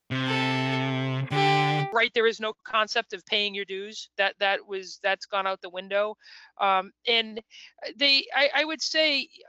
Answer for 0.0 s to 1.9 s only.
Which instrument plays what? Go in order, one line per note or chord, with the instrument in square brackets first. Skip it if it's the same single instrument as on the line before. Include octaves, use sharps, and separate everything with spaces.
[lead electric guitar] C3
[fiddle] A4
[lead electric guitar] D3 [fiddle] G4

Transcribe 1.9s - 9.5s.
right there is no concept of paying your dues. That that was that's gone out the window. Um, and they I, I would say